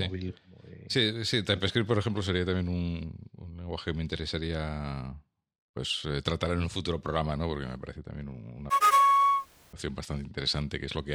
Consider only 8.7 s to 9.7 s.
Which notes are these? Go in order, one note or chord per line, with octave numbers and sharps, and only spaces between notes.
C#6
D#6
C#6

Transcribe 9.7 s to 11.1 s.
opción bastante interesante, qué es lo que